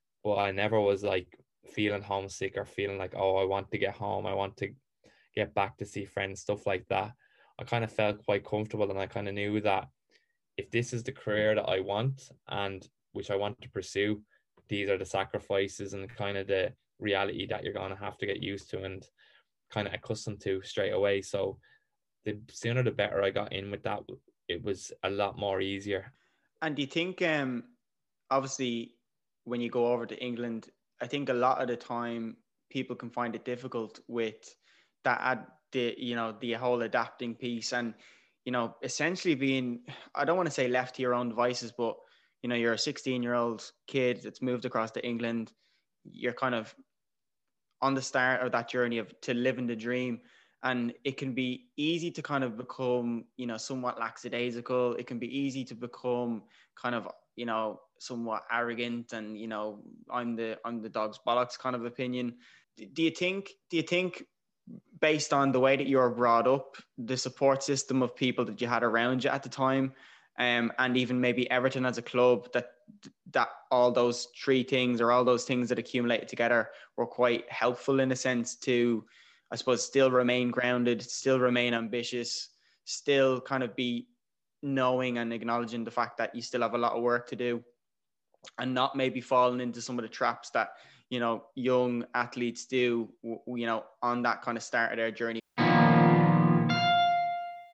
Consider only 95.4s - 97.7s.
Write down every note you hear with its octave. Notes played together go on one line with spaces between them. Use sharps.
A#2 D#3 F3 A#3 B3
F5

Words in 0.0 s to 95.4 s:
but I never was like feeling homesick or feeling like, oh, I want to get home. I want to get back to see friends, stuff like that. I kind of felt quite comfortable and I kind of knew that if this is the career that I want and which I want to pursue, these are the sacrifices and kind of the reality that you're going to have to get used to and kind of accustomed to straight away. So the sooner the better I got in with that, it was a lot more easier. And do you think, um, obviously, when you go over to England, I think a lot of the time people can find it difficult with that the you know the whole adapting piece and you know essentially being I don't want to say left to your own devices, but you know you're a 16 year old kid that's moved across to England. You're kind of on the start of that journey of to living the dream and it can be easy to kind of become you know somewhat lackadaisical it can be easy to become kind of you know somewhat arrogant and you know i'm the i'm the dog's bollocks kind of opinion. Do you think do you think based on the way that you were brought up the support system of people that you had around you at the time um, and even maybe Everton as a club that that all those three things or all those things that accumulated together were quite helpful in a sense to I suppose still remain grounded still remain ambitious still kind of be knowing and acknowledging the fact that you still have a lot of work to do and not maybe falling into some of the traps that you know young athletes do you know on that kind of start of their journey.